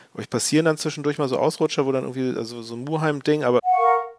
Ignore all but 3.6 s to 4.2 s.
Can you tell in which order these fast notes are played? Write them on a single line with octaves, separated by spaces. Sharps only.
F#5 F5 C#6 A#4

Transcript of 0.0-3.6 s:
euch passieren dann zwischendurch mal so Ausrutscher, wo dann irgendwie, also so ein Muheim-Ding, aber